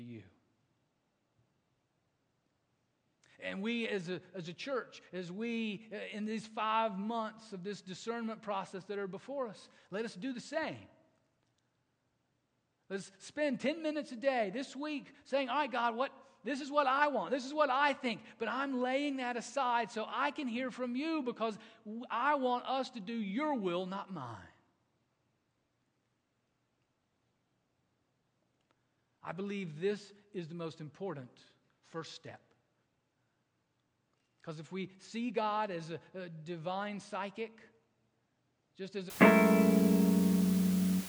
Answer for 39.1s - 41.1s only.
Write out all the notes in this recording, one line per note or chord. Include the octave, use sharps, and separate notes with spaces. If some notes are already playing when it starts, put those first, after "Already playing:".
F#2 G#3 A3 C#4 E4 A#4